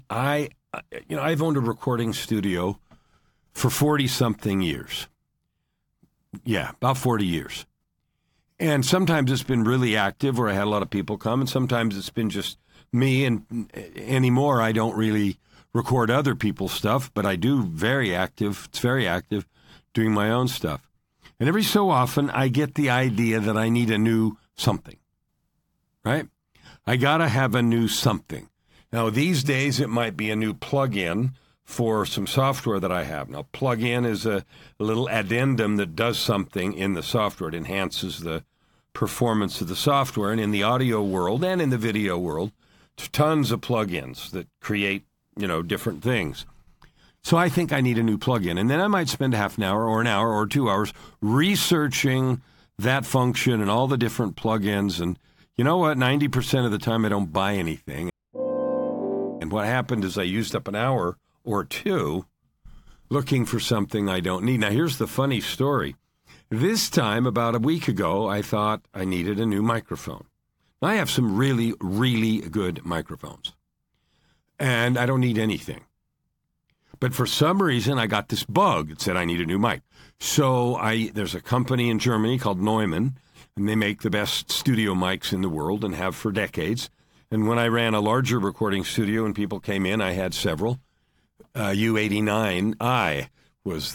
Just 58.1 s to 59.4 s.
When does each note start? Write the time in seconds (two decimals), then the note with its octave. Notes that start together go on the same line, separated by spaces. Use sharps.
58.35 A2 F3 B3 D4 C5
58.97 G4